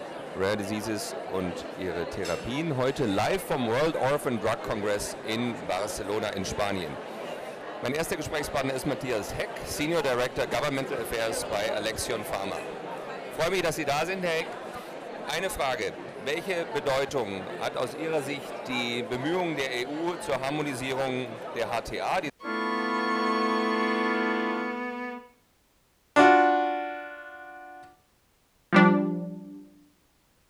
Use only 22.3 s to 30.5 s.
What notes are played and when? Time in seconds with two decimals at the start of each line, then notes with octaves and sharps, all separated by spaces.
22.44 A3 B3 D4 E4 F4 C#6
26.16 D4 F4 F#4
28.73 F3 G3 D4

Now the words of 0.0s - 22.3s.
Rare Diseases und ihre Therapien. Heute live vom World Orphan Drug Congress in Barcelona in Spanien. Mein erster Gesprächspartner ist Matthias Heck, Senior Director Governmental Affairs bei Alexion Pharma. Freue mich, dass Sie da sind, Herr Heck. Eine Frage. Welche Bedeutung hat aus Ihrer Sicht die Bemühungen der EU zur Harmonisierung der HTA, die